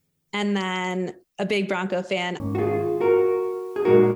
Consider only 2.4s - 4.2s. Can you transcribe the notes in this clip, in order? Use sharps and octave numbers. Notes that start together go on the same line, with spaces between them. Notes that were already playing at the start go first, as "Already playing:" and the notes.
Already playing: G#2 D#3 A#3 C#4
F#4
F4 G#4
F#4 A#4
G#4
A#2 G#3 D#4 F#4 A#4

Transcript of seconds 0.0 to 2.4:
And then a big Bronco fan.